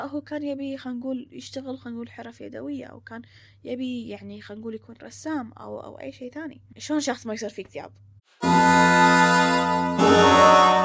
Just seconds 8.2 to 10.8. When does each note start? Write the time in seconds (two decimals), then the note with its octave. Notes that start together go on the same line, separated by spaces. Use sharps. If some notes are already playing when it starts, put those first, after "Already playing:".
8.43 F2 F4 B4 A5 D#6
9.98 F#2 D4 D#4 F#4 G#4 A#4 D#5 E6
10.22 F#3 D5 D#5 C#6 E6